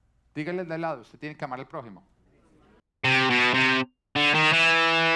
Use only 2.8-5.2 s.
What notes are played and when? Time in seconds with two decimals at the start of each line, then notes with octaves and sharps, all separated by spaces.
3.04 C3
3.30 B2
3.54 C3
4.16 D3
4.34 D#3
4.52 E3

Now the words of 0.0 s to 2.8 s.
Dígale de lado, usted tiene que amar al prójimo.